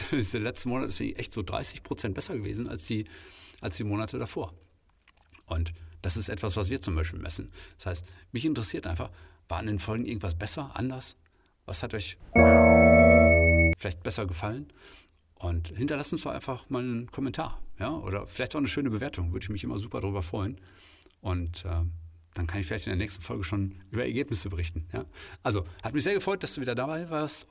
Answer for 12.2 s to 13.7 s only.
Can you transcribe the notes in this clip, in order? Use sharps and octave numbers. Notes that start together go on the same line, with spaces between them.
E2 A#3 C#5 D5 E5 C#7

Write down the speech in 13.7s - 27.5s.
vielleicht besser gefallen? Und hinterlasst uns doch einfach mal einen Kommentar, ja, oder vielleicht auch eine schöne Bewertung. Würde ich mich immer super darüber freuen. Und äh, dann kann ich vielleicht in der nächsten Folge schon über Ergebnisse berichten. Ja? Also, hat mich sehr gefreut, dass du wieder dabei warst